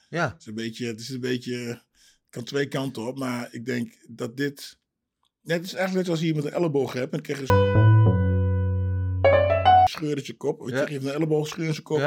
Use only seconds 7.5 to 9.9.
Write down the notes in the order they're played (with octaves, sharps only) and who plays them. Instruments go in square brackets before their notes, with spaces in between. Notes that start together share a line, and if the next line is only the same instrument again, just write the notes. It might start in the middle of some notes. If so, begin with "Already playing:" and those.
Already playing: [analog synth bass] G2 [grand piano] B4
[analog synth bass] A2
F#2
[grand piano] C#5
D5
E5
F#5